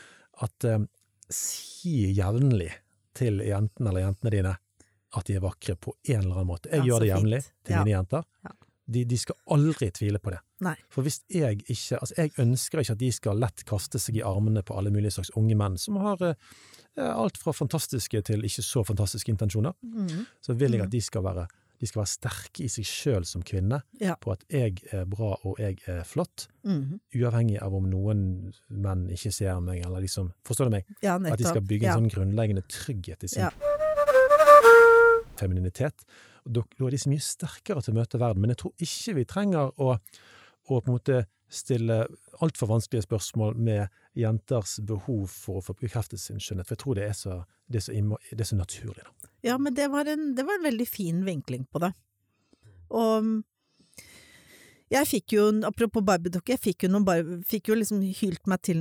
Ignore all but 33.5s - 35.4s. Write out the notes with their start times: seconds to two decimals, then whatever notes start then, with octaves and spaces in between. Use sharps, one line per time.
33.62 D5
33.79 D#5
33.96 D5
34.07 D5
34.13 C5
34.29 D5
34.38 D#5
34.46 D5
34.63 A#4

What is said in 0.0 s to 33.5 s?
at eh, si jevnlig til jentene eller jentene dine at de er vakre på en eller annen måte. Jeg Ja, gjør det jevnlig til Ja. mine jenter. Ja. De, de skal aldri tvile på det. Nei. For hvis jeg ikke Altså, jeg ønsker ikke at de skal lett kaste seg i armene på alle mulige slags unge menn som har eh, alt fra fantastiske til ikke så fantastiske intensjoner. Mm. Så vil jeg at de skal være, de skal være sterke i seg sjøl som kvinne, Ja. på at jeg er bra og jeg er flott, mm. uavhengig av om noen menn ikke ser meg, eller liksom Forstår du meg? Ja. At de skal bygge ja. en sånn grunnleggende trygghet i sin Ja.